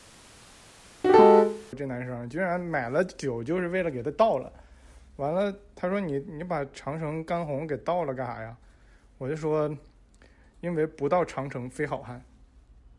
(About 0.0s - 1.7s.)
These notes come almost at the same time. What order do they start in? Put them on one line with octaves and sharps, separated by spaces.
F#4 G4 A4 G#3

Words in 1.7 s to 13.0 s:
这男生居然买了酒就是为了给他倒了。完了，他说你你把长城干红给倒了干啥呀？我就说，因为不到长城非好汉。